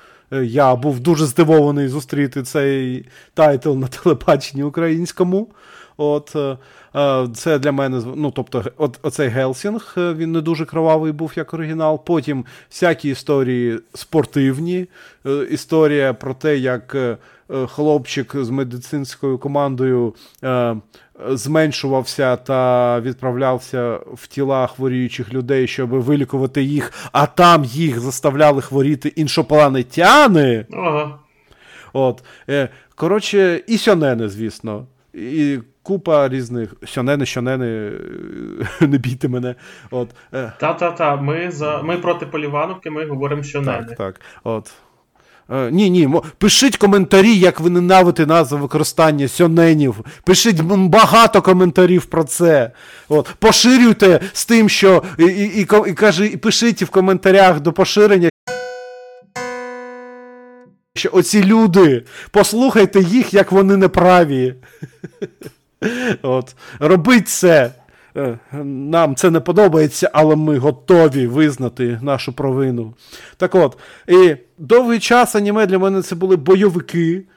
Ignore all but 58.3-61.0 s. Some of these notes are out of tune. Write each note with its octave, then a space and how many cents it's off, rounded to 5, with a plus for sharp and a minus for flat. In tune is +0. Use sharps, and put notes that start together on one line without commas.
B4 +25 F#5 -10
B3 +0 C5 +0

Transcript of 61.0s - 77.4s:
що оці люди, послухайте їх, як вони неправі. От, Робіть це. Е, нам це не подобається, але ми готові визнати нашу провину. Так от, і довгий час аніме для мене це були бойовики.